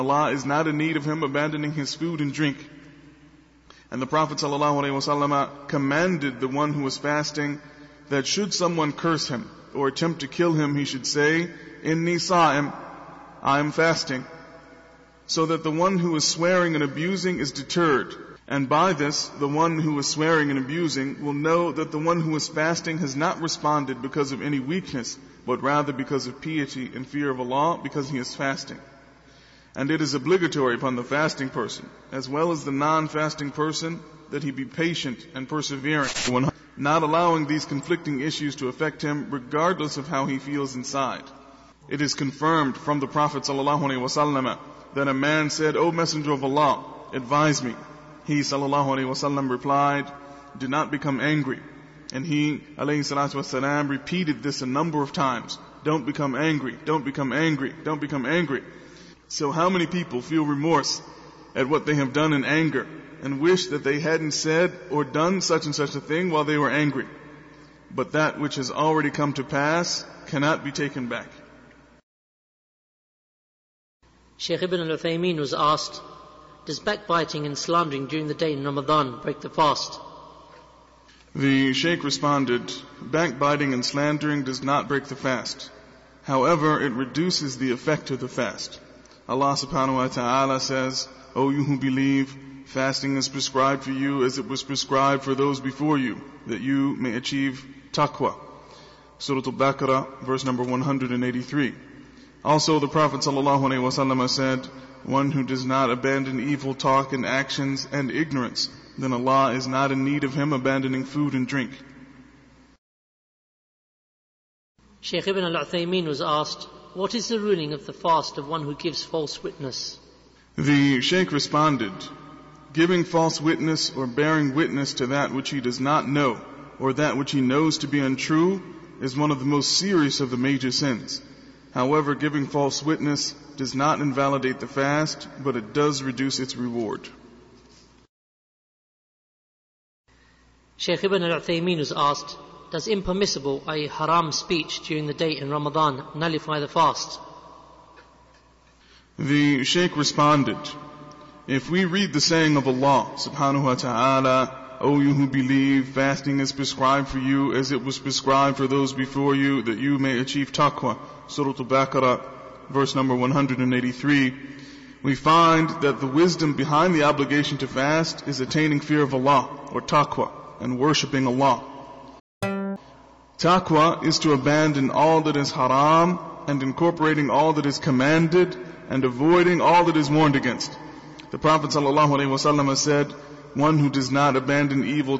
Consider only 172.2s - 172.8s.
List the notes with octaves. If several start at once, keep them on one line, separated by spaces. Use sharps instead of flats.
G3